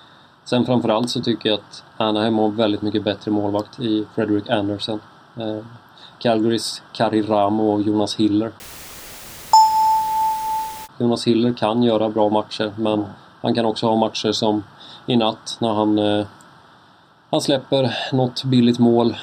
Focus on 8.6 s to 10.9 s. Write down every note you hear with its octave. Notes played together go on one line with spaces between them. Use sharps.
A5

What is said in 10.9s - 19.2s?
Jonas Hiller kan göra bra matcher men han kan också ha matcher som i natt när han, eh, han släpper något billigt mål.